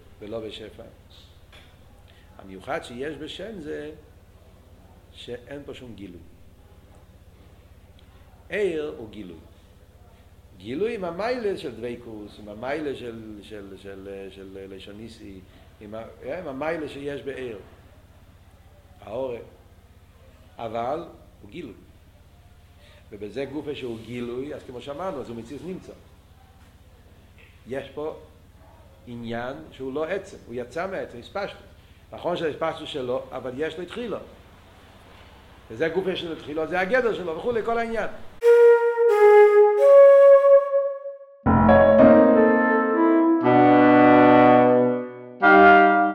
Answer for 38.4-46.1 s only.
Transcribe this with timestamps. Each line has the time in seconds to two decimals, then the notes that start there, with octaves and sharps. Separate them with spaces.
38.43 A#4
39.08 G#4
39.79 C#5
41.46 F1 A3
41.69 C#5 D#5
41.98 A#3 C4 D#4
42.34 A4
42.93 E4
43.44 B2 D4
45.42 G3 D#4 G4 F5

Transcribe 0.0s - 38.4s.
ולא בשפע? המיוחד שיש בשם זה שאין פה שום גילוי. עיר הוא גילוי. גילוי עם המיילה של דוויקוס, עם המיילה של, של, של, של, של לשוניסי, עם, עם המיילה שיש בעיר, העורף, אבל הוא גילוי. ובזה גופה שהוא גילוי, אז כמו שאמרנו, אז הוא מציץ נמצא. יש פה עניין שהוא לא עצם, הוא יצא מעצם, הספשת. נכון פסטוס שלו, אבל יש לו התחילו. וזה גופה של התחילו, זה הגדר שלו וכולי, כל העניין.